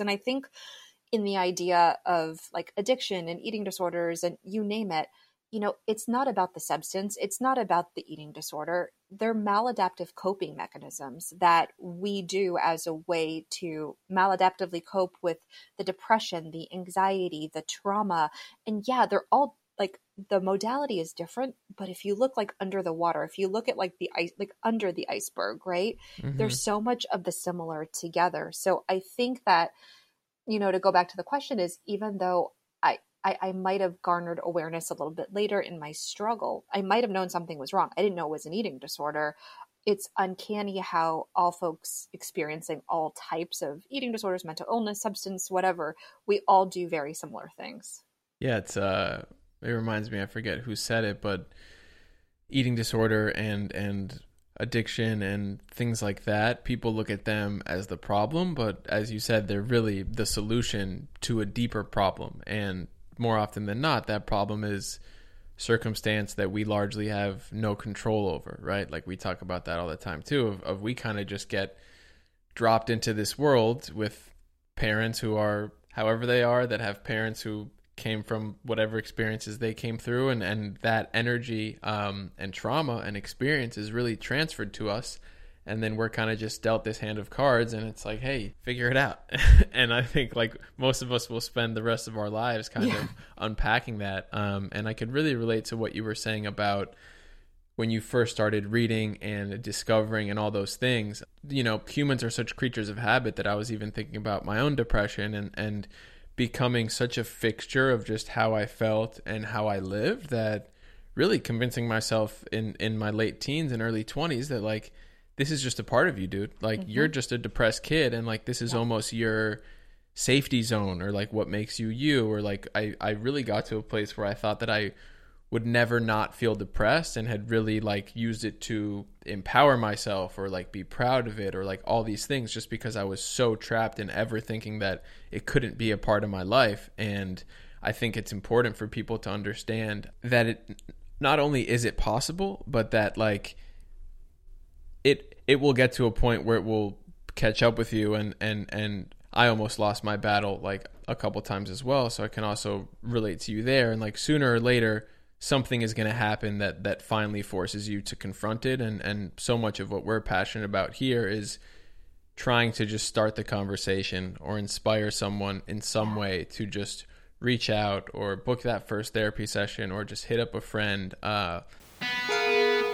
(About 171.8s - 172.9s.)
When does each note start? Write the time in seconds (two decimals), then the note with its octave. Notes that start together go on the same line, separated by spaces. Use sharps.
172.03 B3
172.29 G#4 A#4 F5